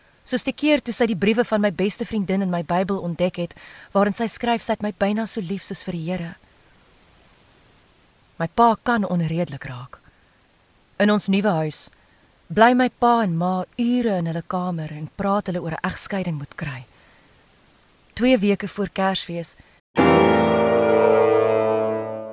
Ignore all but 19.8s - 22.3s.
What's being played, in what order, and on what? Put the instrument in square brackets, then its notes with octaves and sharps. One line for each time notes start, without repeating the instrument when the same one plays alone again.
[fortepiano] F2 E3 G3 [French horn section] A2 [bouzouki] D4 F5 [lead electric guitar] A#4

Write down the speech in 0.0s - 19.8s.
soos die keer toe sy die briewe van my beste vriendin in my Bybel ontdek het waarin sy skryf sy het my byna so lief soos vir die Here. My pa kan onredelik raak. In ons nuwe huis bly my pa en ma ure in hulle kamer en praat hulle oor 'n egskeiding moet kry. 2 weke voor Kersfees